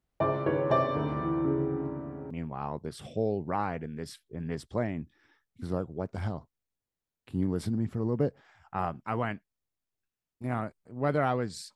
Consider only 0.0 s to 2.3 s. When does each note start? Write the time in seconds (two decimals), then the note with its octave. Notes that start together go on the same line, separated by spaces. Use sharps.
0.20 C#2 C5 D5
0.46 D#3 B4 C#5
0.70 C3 C5 D5
0.96 D2
1.21 E3
1.45 C#3